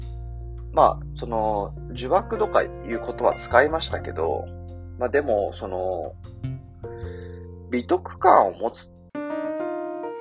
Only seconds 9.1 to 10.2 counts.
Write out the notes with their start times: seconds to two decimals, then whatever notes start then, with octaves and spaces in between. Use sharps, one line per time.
9.15 D4
9.30 D#4
9.44 D#4
9.60 F4
10.03 A#4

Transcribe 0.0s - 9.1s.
まあ、その、呪縛とかいう言葉使いましたけど、まあでも、その、美徳感を持つっ